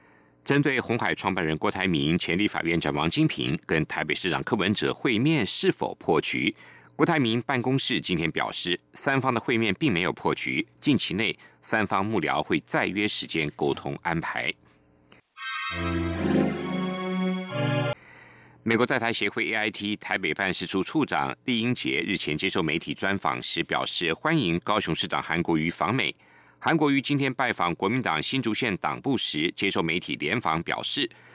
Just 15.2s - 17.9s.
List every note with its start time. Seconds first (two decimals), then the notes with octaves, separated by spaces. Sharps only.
15.34 C#6 D#6 E6 G6 A#6 C7
15.69 F2 E4
16.11 D#3 F#3 G#3 C4 F4
16.53 F#3 C#6
17.45 B2 D3 D5 G#5 C6 F6